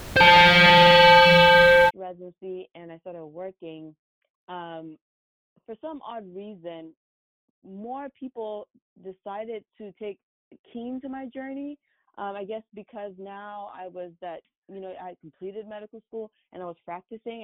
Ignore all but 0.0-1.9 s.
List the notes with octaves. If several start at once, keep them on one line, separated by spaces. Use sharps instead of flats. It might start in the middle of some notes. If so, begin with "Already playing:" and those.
C5 A5